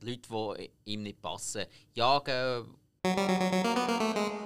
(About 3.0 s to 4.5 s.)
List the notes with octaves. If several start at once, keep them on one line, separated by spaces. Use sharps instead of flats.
F#3
G3
F#3
F#3
F#3
A#3
B3
A#3
A3
G#3